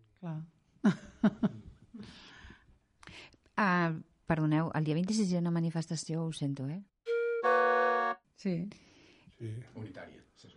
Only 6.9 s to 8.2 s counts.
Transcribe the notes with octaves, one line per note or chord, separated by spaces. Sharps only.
A#4
A#3 F#4 B4 C#5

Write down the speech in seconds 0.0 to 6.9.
clar. Ah, perdoneu, el dia 26 hi ha una manifestació, ho sento, eh?